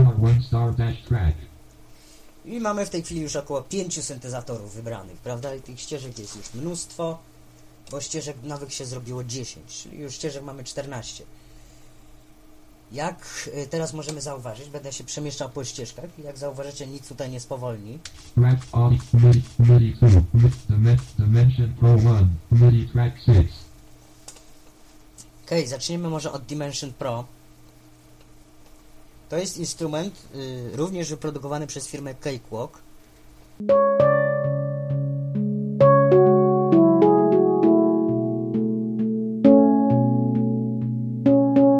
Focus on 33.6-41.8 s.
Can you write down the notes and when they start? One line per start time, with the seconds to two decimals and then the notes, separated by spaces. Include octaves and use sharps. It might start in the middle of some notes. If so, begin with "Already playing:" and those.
Already playing: G#3
33.69 C#5
34.00 C#3 D5
34.44 C#3
34.90 C#3
35.35 G#3
35.81 C#3 C#5
36.12 F#4
36.26 G#3
36.72 F#3 E4
37.02 G#4
37.18 A3
37.32 F#4
37.63 A3 E4
38.08 B2
38.54 A3
38.99 A3
39.45 A3 C#4
39.90 B2
40.35 A3
40.82 B2
41.26 B2 C#4
41.56 C#4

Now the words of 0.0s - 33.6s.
1 star dash track I mamy w tej chwili już około 5 syntezatorów wybranych, prawda? I tych ścieżek jest już mnóstwo, bo ścieżek nowych się zrobiło 10, czyli już ścieżek mamy 14. Jak y, teraz możemy zauważyć, będę się przemieszczał po ścieżkach i jak zauważycie nic tutaj nie spowolni. track audio MIDI MIDI 2 MIDI dimen- dimension pro 1 MIDI track 6 Ok, zaczniemy może od Dimension Pro. To jest instrument y, również wyprodukowany przez firmę Cakewalk